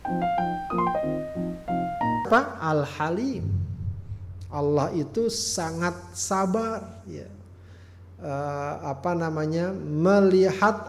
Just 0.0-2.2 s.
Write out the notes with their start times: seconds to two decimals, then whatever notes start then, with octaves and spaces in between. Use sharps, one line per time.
0.05 F3 C4 D#4 G5
0.22 F5
0.37 F3 D#4 G5
0.70 F3 A#3 F4 D#6
0.78 C6
0.87 G5
0.95 D#5
1.03 D#3 C4 F4
1.35 F3 C4 D#4
1.68 C3 F3 D#4 F5
2.01 A#2 A#3 D#4 A#5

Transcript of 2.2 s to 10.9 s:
apa? Al-Halim. Allah itu sangat sabar ya. Uh, apa namanya? melihat